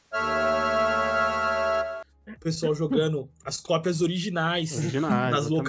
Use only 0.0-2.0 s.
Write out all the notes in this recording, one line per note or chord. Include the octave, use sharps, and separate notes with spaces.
D#2 A3 C#5 E5 F6